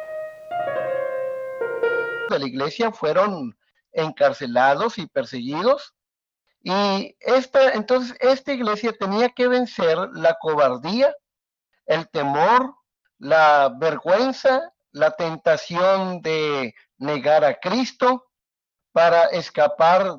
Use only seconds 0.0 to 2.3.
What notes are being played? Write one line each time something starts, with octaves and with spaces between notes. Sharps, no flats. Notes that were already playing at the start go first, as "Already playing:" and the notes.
Already playing: D#5
F5
D#5
C#5
C5
A#4
A#4